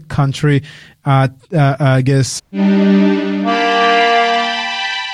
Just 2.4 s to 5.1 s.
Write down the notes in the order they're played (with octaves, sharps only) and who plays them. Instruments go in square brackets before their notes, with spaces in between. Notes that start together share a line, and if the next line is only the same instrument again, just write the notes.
[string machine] G3 D4 D#4
[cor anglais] A#3 [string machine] G5 A5 B5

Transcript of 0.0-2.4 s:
country, uh, uh, I guess,